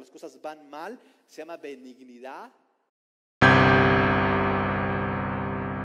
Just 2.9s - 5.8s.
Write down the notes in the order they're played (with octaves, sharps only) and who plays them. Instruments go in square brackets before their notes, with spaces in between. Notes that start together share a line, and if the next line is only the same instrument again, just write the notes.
[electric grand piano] G1 C2 C3 G4 G6 G#6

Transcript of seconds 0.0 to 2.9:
las cosas van mal, se llama benignidad,